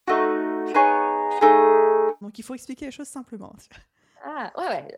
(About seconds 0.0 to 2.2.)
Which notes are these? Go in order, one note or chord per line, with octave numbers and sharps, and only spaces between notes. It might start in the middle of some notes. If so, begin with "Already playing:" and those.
A3 D#4 F#4
B3 D#4 G#4 C#5
A3 D#4 G#4